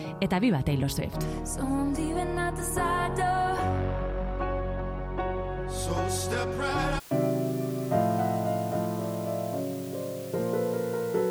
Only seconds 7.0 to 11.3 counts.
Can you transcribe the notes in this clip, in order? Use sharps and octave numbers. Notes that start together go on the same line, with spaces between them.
C3 D#3 F#3 D5 E5
A2 F3 D#5 F5
E5 F#5
D#5 F5
A2 F3 D#5 F5
D5 E5
D5 E5
C#3 F#3 C#5 D#5
C5 D5
A#2 F3 A#4 C5
A4 B4
A#4
A#4
F#3 A4 B4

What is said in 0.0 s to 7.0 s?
eta biba Taylor Swift. So I'm out the side door. So step right